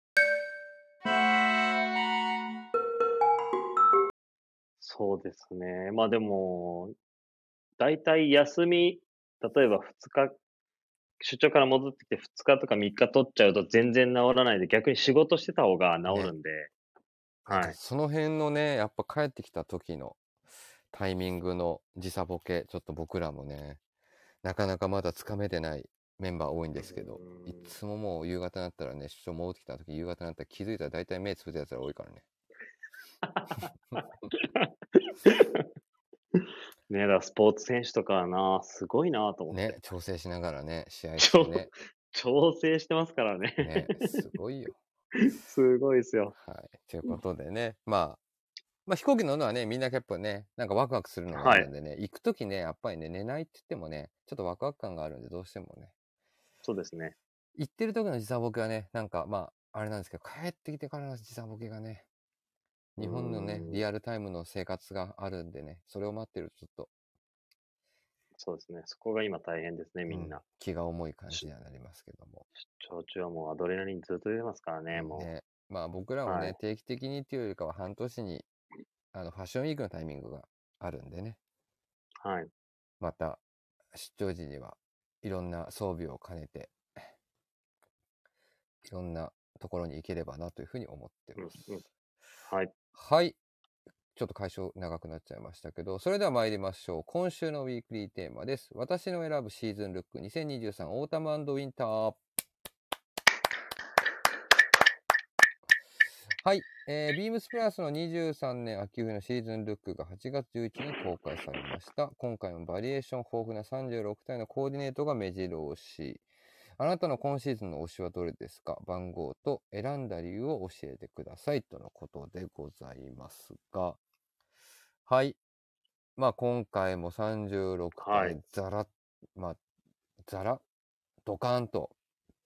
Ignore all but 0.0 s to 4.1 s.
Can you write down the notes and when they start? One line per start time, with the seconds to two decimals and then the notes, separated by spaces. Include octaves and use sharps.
0.17 D5 G6 C#7
1.05 A3 F#4 C5 E5 B5
1.95 A#5 B5
2.74 A#4
3.00 A#4
3.21 G#5
3.39 B5
3.53 F#4
3.77 E6
3.93 G4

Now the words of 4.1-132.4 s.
そうですね。まあでも、大体休み、例えば2日、出張から戻ってきて2日とか3日取っちゃうと全然治らないで、逆に仕事してた方が治るんで、はい。その辺のね、やっぱ帰ってきた時のタイミングの時差ボケ、ちょっと僕らもね、なかなかまだつかめてないメンバー多いんですけどう、んいつももう夕方になったらね、出張戻ってきた時夕方になったら気づいたら大体目つぶってる奴ら多いからね。ね、だからスポーツ選手とかはな、すごいなと思って。ね、調整しながらね、試合してね。調整してますからね。ね、すごいよ。すごいですよ。はい。ということでね、まあ、まあ飛行機乗るのはね、みんなやっぱね、なんかワクワクするのがあるんでね、行くときね、やっぱりね、寝ないって言ってもね、ちょっとワクワク感があるんで、どうしてもね、そうですね。行ってる時の時差ボケはね、なんかまあ、あれなんですけど、帰ってきてからの時差ボケがね、日本のねう、んリアルタイムの生活があるんでね、それを待ってるとちょっと、そうですね。そこが今大変ですね、みんな。う気が重い感じにはなりますけども。出張中はもうアドレナリンずっと出てますからね、もう。ね、まあ僕らもね、はい定期的にっていうよりかは半年に、あの、ファッションウィークのタイミングがあるんでね、はい。また出張時にはいろんな装備を兼ねて、いろんなところに行ければなというふうに思ってうんます。うんはい。はい。ちょっと解消長くなっちゃいましたけど、それでは参りましょう。今週のウィークリーテーマです。私の選ぶシーズンルック2023オータムウィンター。はい。えー、ビームスプラスの23年秋冬のシーズンルックが8月11日に公開されました。今回もバリエーション豊富な36体のコーディネートが目白押し。あなたの今シーズンの推しはどれですか？番号と選んだ理由を教えてください。とのことでございますが。はい。まあ今回も36体はいザラ、まあ、ザラ、ドカーンと